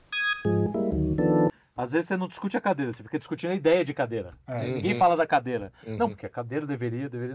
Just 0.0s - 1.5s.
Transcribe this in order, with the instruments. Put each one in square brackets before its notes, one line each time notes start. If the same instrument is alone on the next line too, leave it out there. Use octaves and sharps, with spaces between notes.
[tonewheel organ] D#6 G#6
G#2 F3 G#3 G#4
G3 G#3 A#3 E4
D2 D#3 F#3
D#3 F3 B3 D4 A4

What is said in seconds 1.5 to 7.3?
Às vezes você não discute a cadeira, você fica discutindo a ideia de cadeira. Ninguém fala da cadeira. Não, porque a cadeira deveria, deveria.